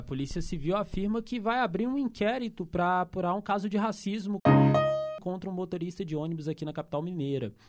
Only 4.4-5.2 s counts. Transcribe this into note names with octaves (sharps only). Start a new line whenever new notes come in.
C#2 C#3 G#3 D#4 D#5
D#5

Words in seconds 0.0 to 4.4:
A Polícia Civil afirma que vai abrir um inquérito para apurar um caso de racismo